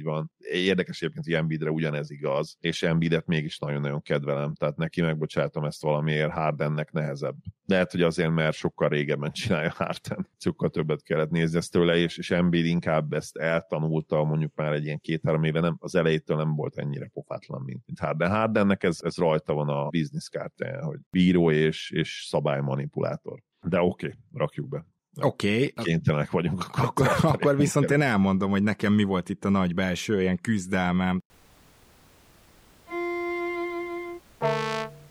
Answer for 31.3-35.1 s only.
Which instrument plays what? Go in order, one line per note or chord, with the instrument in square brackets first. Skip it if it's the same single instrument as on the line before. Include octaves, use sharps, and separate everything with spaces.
[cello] F4
[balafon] D3 E5 [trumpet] A3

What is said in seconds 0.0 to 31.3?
van. Érdekes egyébként, hogy Embiidre ugyanez igaz, és Embiidet mégis nagyon-nagyon kedvelem, tehát neki megbocsátom ezt valamiért, Hardennek nehezebb. Lehet, hogy azért, mert sokkal régebben csinálja Harden, sokkal többet kellett nézni ezt tőle, és, és Embiid inkább ezt eltanulta mondjuk már egy ilyen két-három éve, nem, az elejétől nem volt ennyire pofátlan, mint, mint Harden. Hardennek ez, ez rajta van a bizniszkártyáján, hogy bíró és, és szabálymanipulátor. De oké, okay, rakjuk be. Oké, okay. Kénytelenek vagyunk. akkor, akkor viszont én elmondom, hogy nekem mi volt itt a nagy belső ilyen küzdelmem.